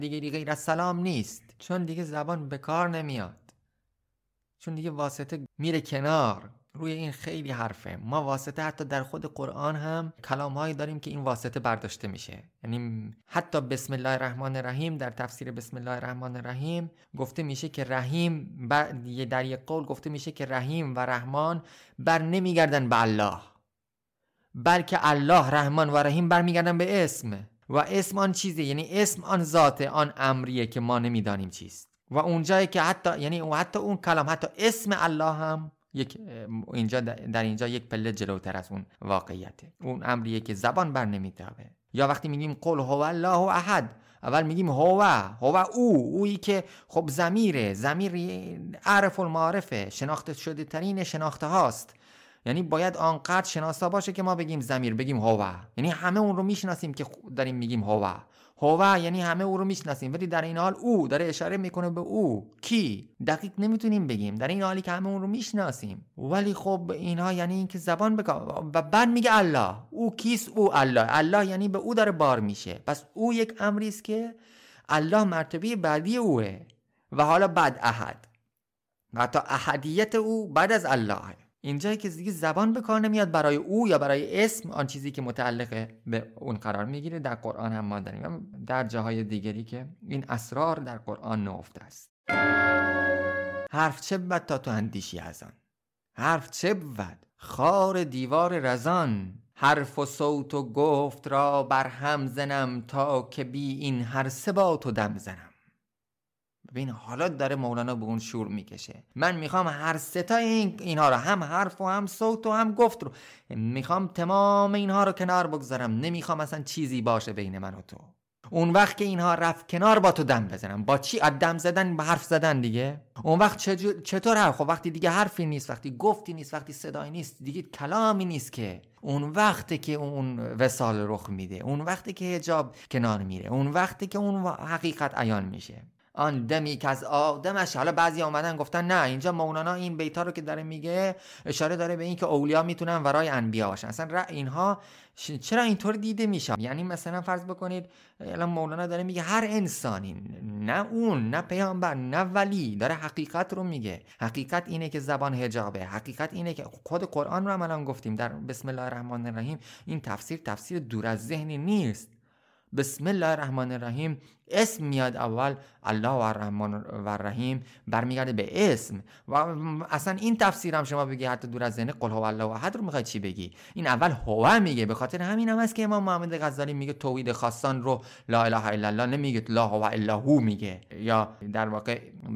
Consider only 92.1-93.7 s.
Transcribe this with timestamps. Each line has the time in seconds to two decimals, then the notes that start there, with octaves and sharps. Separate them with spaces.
92.29 F#2 G#3 D4 C#5 F5 G#6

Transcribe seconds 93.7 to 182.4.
حرف چه بود تا تو اندیشی از آن حرف چه بود؟ خار دیوار رزان. حرف و صوت و گفت را بر هم زنم تا که بی این هر سه با تو دم زنم. ببین حالا داره مولانا به اون شور می‌کشه. من می‌خوام هر ستای این اینها رو هم حرف و هم صوت و هم گفت رو می‌خوام تمام اینها رو کنار بگذارم. نمی‌خوام اصلا چیزی باشه بین من و تو. اون وقت که اینها رفت کنار با تو دم بزنم. با چی؟ دم زدن با حرف زدن دیگه. اون وقت چطور حرف؟ خب وقتی دیگه حرفی نیست وقتی گفتی نیست وقتی صدایی نیست دیگه کلامی نیست که. اون وقتی که اون وسال رخ میده اون وقتی که حجاب کنار میره اون وقتی که اون حقیقت عیان میشه. آن دمی که از آدمش حالا بعضی آمدن گفتن نه اینجا مولانا این بیتا رو که داره میگه اشاره داره به اینکه اولیا می‌تونن ورای انبیا باشن. اصلا اینها چرا اینطور دیده میشه؟ یعنی مثلا فرض بکنید الان مولانا داره میگه هر انسانی نه اون نه پیامبر نه ولی داره حقیقت رو میگه. حقیقت اینه که زبان حجابه. حقیقت اینه که خود قرآن رو هم الان گفتیم در بسم الله الرحمن الرحیم. این تفسیر تفسیر دور از ذهنی نیست. بسم الله الرحمن الرحیم اسم میاد اول الله و الرحمن و الرحیم برمیگرده به اسم و اصلا این تفسیر هم شما بگی حتی دور از ذهن قل هو الله احد رو می‌خوای چی بگی این اول هو میگه به خاطر همین هم هست که امام محمد غزالی میگه توحید خاصان رو لا اله الا الله نمیگه لا هو الا هو میگه یا در واقع